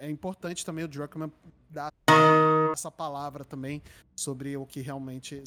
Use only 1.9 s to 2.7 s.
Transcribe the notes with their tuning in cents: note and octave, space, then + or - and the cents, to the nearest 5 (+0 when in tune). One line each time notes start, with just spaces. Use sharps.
D#3 +15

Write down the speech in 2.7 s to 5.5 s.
essa palavra também sobre o que realmente.